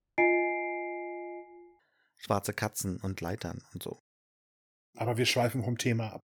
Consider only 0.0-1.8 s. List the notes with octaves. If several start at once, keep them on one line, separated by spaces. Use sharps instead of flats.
F4 D#5 G#5 C7 D7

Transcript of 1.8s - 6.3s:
schwarze Katzen und Leitern und so. Aber wir schweifen vom Thema ab.